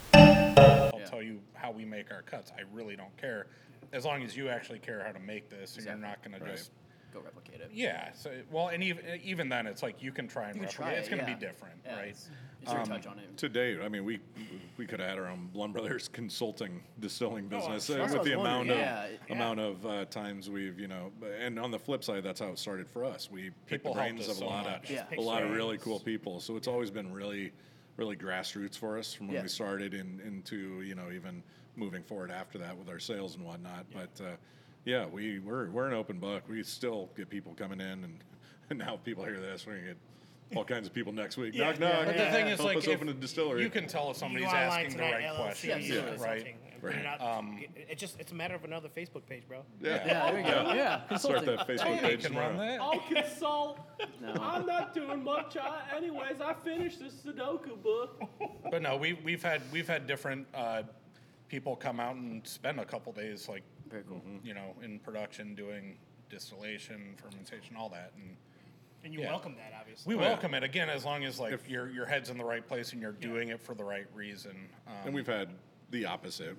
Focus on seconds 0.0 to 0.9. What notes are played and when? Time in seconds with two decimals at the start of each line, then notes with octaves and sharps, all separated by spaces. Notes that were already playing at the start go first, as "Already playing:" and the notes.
0.14 D4 G5 A5
0.57 C#3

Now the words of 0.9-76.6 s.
I'll Yeah. tell you how we make our cuts. I really don't care, as long as you actually care how to make this, and Exactly. you're not going Right. to just." Go replicate it. Yeah. So well, and even even then, it's like you can try and You replicate. try it's going to yeah. be different, Yeah, right? It's, it's your touch on it. to date, I mean, we we could have had our own Blaum Brothers consulting distilling business sure. uh, with the amount of Yeah, amount of uh, times we've you know. And on the flip side, that's how it started for us. We picked People the helped brains us of a so lot much. of Yeah. a lot of really cool people. So it's always been really really grassroots for us from when Yeah. we started in, into you know even moving forward after that with our sales and whatnot. But uh, yeah, we we're we're an open book. We still get people coming in, and, and now people hear this, we're gonna get all kinds of people next week. Yeah, knock knock. But the thing is, Help like, us if open a distillery. you can tell if somebody's go online asking the right LLC, questions, Yeah, or right? something, and put it Right. out. It- it just it's a matter of another Facebook page, bro. Yeah. Yeah, there we go. Yeah, Start consulting. that Facebook You page can run tomorrow. that. I'll consult. No. I'm not doing much. I, anyways, I finished this Sudoku book. But no, we we've had we've had different uh, people come out and spend a couple days, like Very cool. you know, in production doing distillation, fermentation, all that, and And you Yeah. welcome that, obviously. we yeah. welcome it again as long as like If- your your head's in the right place and you're doing it for the right reason. Um, And we've had the opposite.